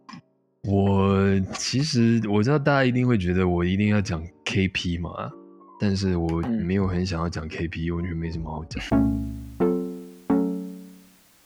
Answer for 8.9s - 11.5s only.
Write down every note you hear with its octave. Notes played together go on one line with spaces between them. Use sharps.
C2 A#2 A3 C#4
F#3 C4 F4 A4
F#3 A3 C#4 A4